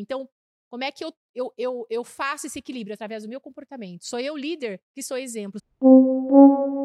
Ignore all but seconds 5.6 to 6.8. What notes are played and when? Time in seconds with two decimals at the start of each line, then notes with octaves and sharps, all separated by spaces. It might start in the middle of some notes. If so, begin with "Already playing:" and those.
5.83 C4
6.32 C#4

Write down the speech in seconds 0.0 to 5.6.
Então, como é que eu, eu, eu, eu faço esse equilíbrio através do meu comportamento? Sou eu líder que sou exemplo,